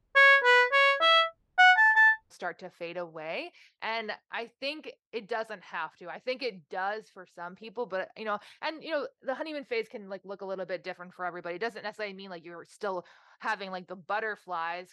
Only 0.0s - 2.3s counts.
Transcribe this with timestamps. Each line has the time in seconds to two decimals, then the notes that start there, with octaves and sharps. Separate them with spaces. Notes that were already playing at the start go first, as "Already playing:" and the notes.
0.16 C#5
0.44 B4
0.72 C#5
1.01 E5
1.58 F#5
1.77 A5
1.96 A5